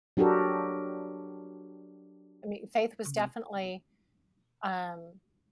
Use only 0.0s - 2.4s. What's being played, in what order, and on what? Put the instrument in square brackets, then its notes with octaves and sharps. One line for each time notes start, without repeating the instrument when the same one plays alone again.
[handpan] F#3 D4 F#4 G4 A4 A#4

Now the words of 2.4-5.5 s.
I mean, Faith was Mhm. definitely um,